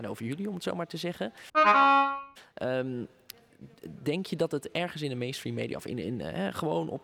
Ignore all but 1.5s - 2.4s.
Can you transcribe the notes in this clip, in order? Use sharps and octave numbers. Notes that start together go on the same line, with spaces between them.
D#4
G#3
C#4